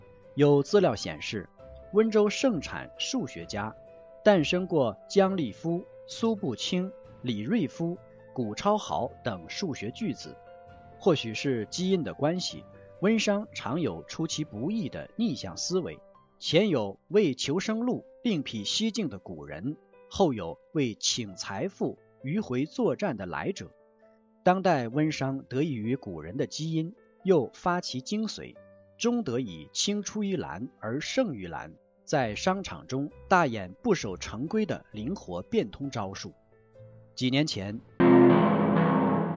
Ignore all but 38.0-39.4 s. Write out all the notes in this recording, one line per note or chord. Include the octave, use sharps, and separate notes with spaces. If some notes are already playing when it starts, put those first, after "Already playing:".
Already playing: C3 F3 G#3
G2 E3 G#3
G2 E3 G#3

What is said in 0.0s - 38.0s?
有资料显示，温州盛产数学家，诞生过姜立夫、苏步青、李瑞夫、古超豪等数学巨子。或许是基因的关系，温商常有出其不意的逆向思维。前有为求生路另辟蹊径的古人，后有为请财富迂回作战的来者。当代温商得益于古人的基因，又发其精髓，终得以青出于蓝而胜于蓝，在商场中大演不守成规的灵活变通招数。几年前，